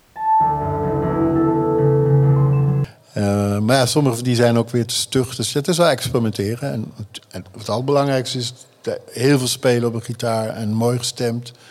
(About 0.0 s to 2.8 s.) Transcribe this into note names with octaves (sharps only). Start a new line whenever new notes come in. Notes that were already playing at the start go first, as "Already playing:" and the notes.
A5
D2
F#2
F#1
E2
A4
C#3
C#3
B1
C6
E7
F#3